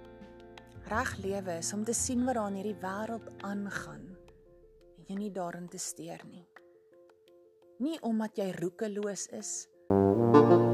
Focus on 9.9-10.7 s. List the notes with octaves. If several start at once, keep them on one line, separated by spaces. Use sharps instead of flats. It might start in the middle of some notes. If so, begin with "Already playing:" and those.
Already playing: G2
A#2
D3
F3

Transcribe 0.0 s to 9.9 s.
Reg lewe is om te sien wat daar in hierdie wêreld aangaan en jy nie daarin te steur nie. Nie omdat jy roekeloos is